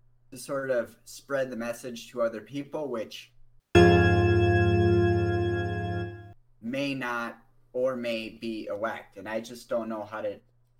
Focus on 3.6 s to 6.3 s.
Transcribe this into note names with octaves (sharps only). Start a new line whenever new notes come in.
F2 G#2 F4 G#6 E7